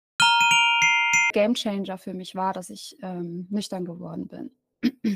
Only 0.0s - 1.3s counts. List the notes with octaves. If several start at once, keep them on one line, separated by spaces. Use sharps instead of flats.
A#5 F6 D#7 G7
D#7
D7 F7
C7 D#7
C7 D#7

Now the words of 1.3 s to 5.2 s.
Gamechanger für mich war, dass ich ähm, nüchtern geworden bin.